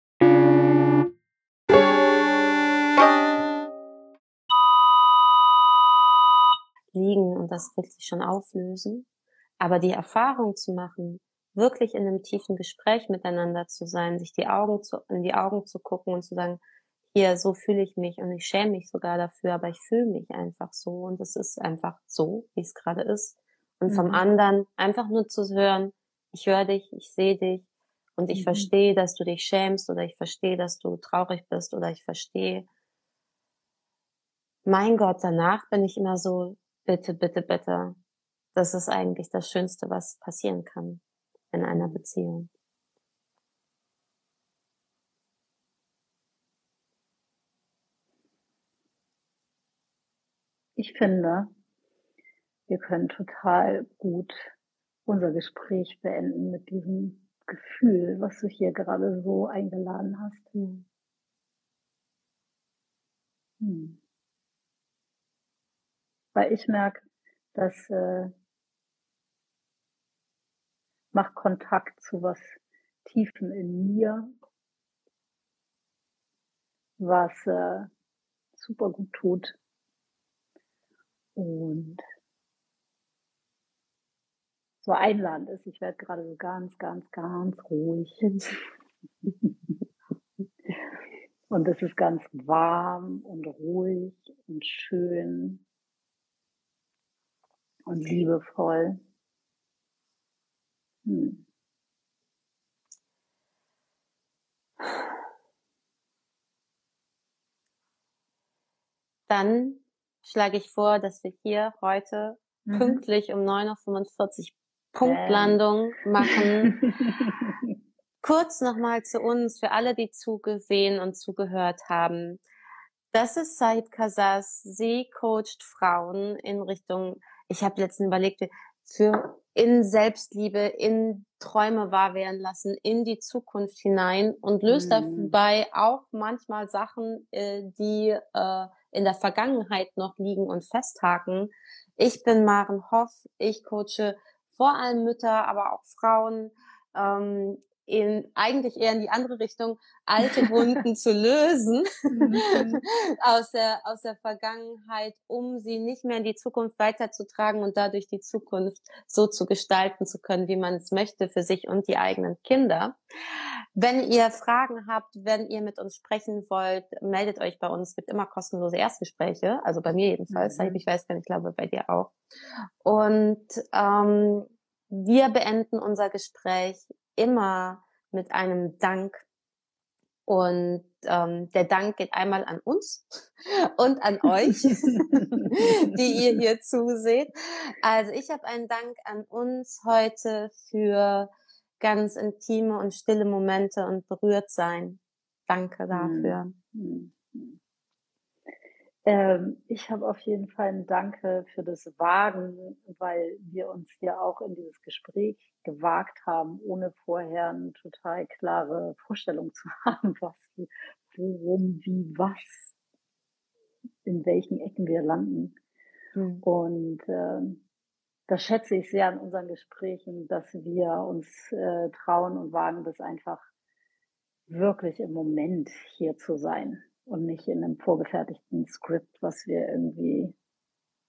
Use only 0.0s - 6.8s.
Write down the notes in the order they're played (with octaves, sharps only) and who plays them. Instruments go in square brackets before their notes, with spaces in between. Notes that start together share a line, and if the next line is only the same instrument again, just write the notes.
[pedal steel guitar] C#3 [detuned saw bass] D4 [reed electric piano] F4
[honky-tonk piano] G3 G#4 C#5 [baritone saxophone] D4
[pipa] C#4 G4 D#5
[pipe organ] B5 D#6